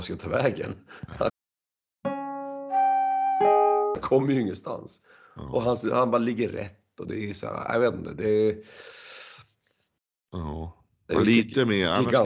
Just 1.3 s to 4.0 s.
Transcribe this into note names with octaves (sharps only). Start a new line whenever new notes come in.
C#4
G5
G#4 D#5